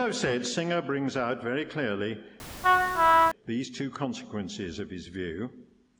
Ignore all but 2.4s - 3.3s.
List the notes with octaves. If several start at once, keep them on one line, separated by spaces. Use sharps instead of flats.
F#4
E4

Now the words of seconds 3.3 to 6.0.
these two consequences of his view